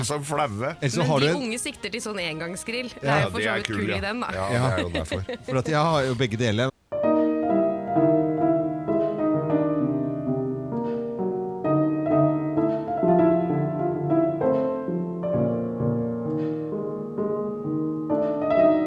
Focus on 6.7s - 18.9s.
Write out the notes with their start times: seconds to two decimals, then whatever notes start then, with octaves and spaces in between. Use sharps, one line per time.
6.92 D5
7.03 A#3 D#4 D#5
7.43 F5
7.49 G3 E4 E5
7.87 F5
7.95 D#3 E4 E5
8.37 F5
8.41 D#3 E4 E5
8.88 G#3 E4 E5
9.18 D#4 D#5
9.34 D#3
9.50 D4 D5
9.80 C3
10.27 C3
10.72 A#3
11.19 F#3
11.64 D3 D#4 D#5
12.06 E5
12.10 D3 D#4 D#5
12.56 A3 E4 E5
12.88 F5
12.97 E5
13.03 F3
13.08 F4 F5
13.19 E4 E5
13.49 D3
13.79 F4 F5
13.95 D3
14.10 E4 E5
14.41 A3 C4 C5
14.88 F3
15.23 D5
15.33 A#2 C#4 C#5
15.80 A#2
16.25 D#3
16.72 G#3
17.18 G#3
17.64 D#3
18.10 A3 D4 D5
18.42 D#5
18.50 E5
18.56 F#3 D#4 D#5